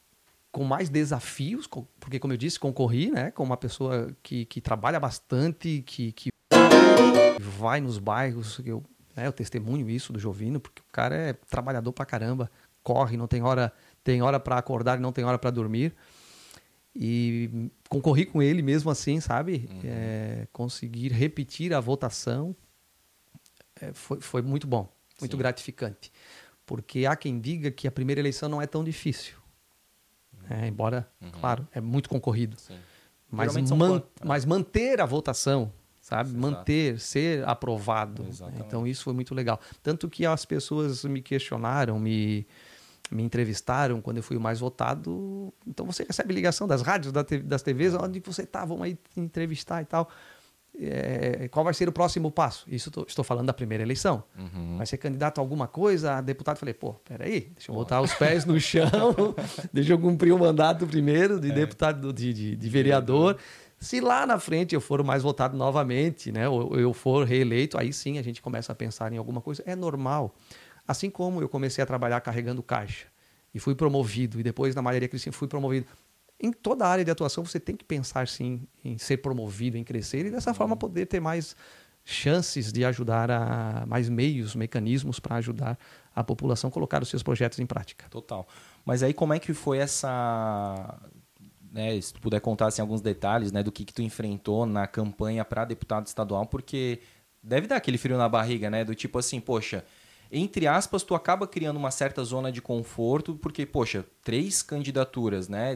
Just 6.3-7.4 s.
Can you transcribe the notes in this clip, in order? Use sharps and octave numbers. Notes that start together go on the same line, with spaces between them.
E3 G#3 A#3 C5 E5 F#5
F#3 G#3 C4 D#4 F4 A#4
B3 A#4
F#4 D5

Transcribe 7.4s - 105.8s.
vai nos bairros, eu, né, eu testemunho isso do Jovino, porque o cara é trabalhador pra caramba, corre, não tem hora tem hora para acordar e não tem hora para dormir. E concorri com ele mesmo assim, sabe? Uhum. É, conseguir repetir a votação é, foi, foi muito bom, muito Sim. gratificante. Porque há quem diga que a primeira eleição não é tão difícil. Uhum. É, embora, uhum. claro, é muito concorrido. Sim. Mas, man, mas manter a votação, sabe? Exato. Manter, ser aprovado. Então isso foi muito legal. Tanto que as pessoas me questionaram, me me entrevistaram quando eu fui o mais votado. Então você recebe ligação das rádios, das TVs, onde você está, vamos aí entrevistar e tal. É, qual vai ser o próximo passo? Isso tô, estou falando da primeira eleição. Uhum. Vai ser candidato a alguma coisa? A deputado, falei, pô, peraí, deixa eu botar os pés no chão, deixa eu cumprir o mandato primeiro de é. deputado, de, de, de vereador. Se lá na frente eu for o mais votado novamente, né, ou eu for reeleito, aí sim a gente começa a pensar em alguma coisa. É normal. Assim como eu comecei a trabalhar carregando caixa e fui promovido, e depois na Maria Cristina fui promovido. Em toda a área de atuação você tem que pensar sim em ser promovido, em crescer e dessa uhum. forma poder ter mais chances de ajudar a mais meios, mecanismos para ajudar a população a colocar os seus projetos em prática. Total. Mas aí como é que foi essa né, se tu puder contar assim, alguns detalhes né, do que, que tu enfrentou na campanha para deputado estadual, porque deve dar aquele frio na barriga, né? Do tipo assim, poxa, entre aspas, tu acaba criando uma certa zona de conforto, porque, poxa, três candidaturas, né?